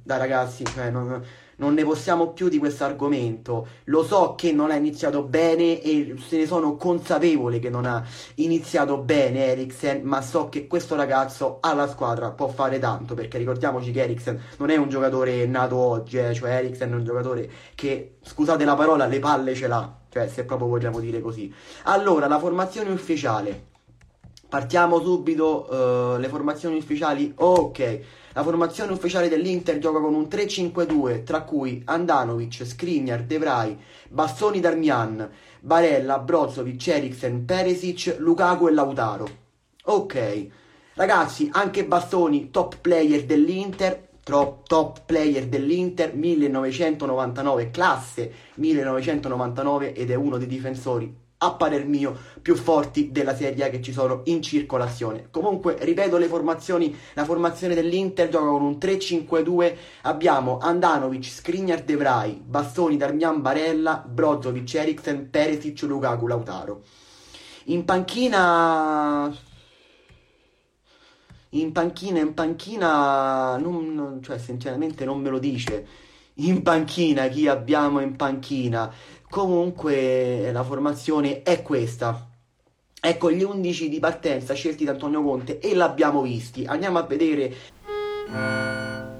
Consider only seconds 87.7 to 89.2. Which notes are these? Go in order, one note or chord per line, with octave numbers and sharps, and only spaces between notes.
G#4
A2 C3 F#6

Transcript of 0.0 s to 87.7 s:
Dai ragazzi, cioè non non ne possiamo più di questo argomento. Lo so che non ha iniziato bene e se ne sono consapevole che non ha iniziato bene Eriksen, ma so che questo ragazzo alla squadra può fare tanto, perché ricordiamoci che Eriksen non è un giocatore nato oggi, eh, cioè Eriksen è un giocatore che, scusate la parola, le palle ce l'ha, cioè se proprio vogliamo dire così. Allora, la formazione ufficiale. Partiamo subito, uh, le formazioni ufficiali, ok. La formazione ufficiale dell'Inter gioca con un 3-5-2, tra cui Andanovic, Skriniar, Devrai, Bastoni Darmian, Barella, Brozovic, Eriksen, Peresic, Lukaku e Lautaro. Ok, ragazzi, anche Bastoni, top player dell'Inter, top player dell'Inter 1999, classe 1999 ed è uno dei difensori a parer mio più forti della Serie A che ci sono in circolazione. Comunque, ripeto le formazioni, la formazione dell'Inter gioca con un 3-5-2, abbiamo Andanovic, Skriniar, Devrai, Bastoni, Darmian, Barella, Brozovic, Eriksen, Perisic, Lukaku, Lautaro. In panchina in panchina, in panchina, non, non, cioè sinceramente non me lo dice. In panchina, chi abbiamo in panchina? Comunque la formazione è questa. Ecco gli 11 di partenza scelti da Antonio Conte e l'abbiamo visti. Andiamo a vedere